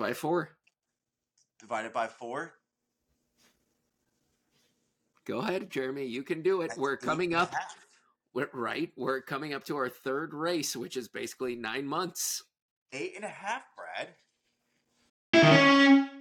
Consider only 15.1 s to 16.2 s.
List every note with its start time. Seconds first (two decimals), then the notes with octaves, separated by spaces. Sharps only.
15.34 E4
15.43 D#3
15.51 C#4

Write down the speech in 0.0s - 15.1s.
by four. divided by four? Go ahead, Jeremy. You can do it. That's We're coming up. We're, right. We're coming up to our third race, which is basically nine months. Eight and a half, Brad.